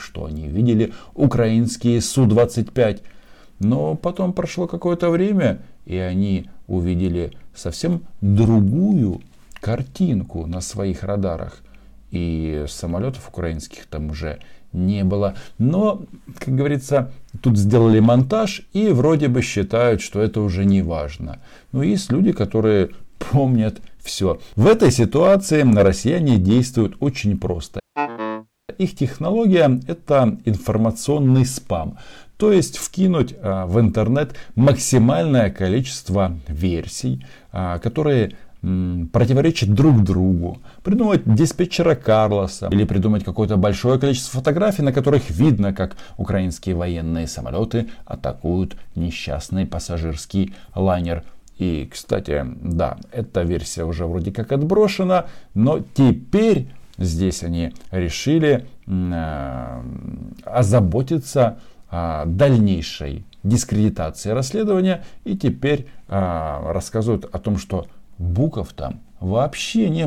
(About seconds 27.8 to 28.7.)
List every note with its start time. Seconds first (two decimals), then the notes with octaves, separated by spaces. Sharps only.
27.97 D3
28.07 A#2
28.17 A2